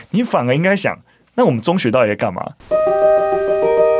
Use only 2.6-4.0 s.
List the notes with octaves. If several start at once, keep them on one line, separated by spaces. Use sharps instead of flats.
D#5
G4
D#5
D#5
G4
D#5
A#4
D#5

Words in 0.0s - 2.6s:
你反而应该想，那我们中学到底在干嘛？